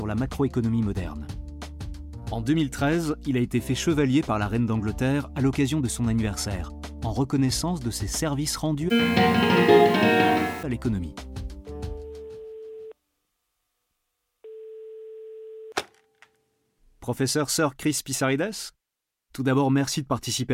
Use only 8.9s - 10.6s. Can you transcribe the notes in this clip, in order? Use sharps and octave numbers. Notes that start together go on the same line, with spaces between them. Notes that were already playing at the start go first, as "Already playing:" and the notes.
Already playing: A#3
F2
F3 F#4 A#4
A#3
G#4
F3 A#4
F4 G#4
F3 F4 G#4
F3
D#4 F#4
A#3
F2
F2